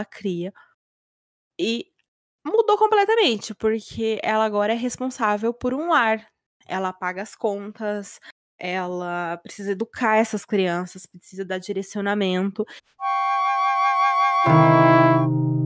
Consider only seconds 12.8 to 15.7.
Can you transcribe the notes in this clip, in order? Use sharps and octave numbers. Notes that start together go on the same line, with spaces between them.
F5 G5 C#6
C3 D#3 E4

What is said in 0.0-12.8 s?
cria. E mudou completamente, porque ela agora é responsável por um lar. Ela paga as contas, ela precisa educar essas crianças, precisa dar direcionamento